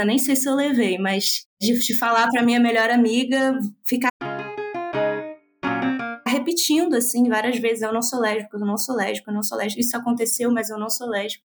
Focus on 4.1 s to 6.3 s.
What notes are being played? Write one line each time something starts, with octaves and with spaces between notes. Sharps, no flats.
C#3 G#3 F4
G#4
G#4
F4
C#3 G#3 D#4
A#2 F#3 C#4
C4
A#3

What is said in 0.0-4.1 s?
Eu nem sei se eu levei, mas de, de falar para minha melhor amiga, ficar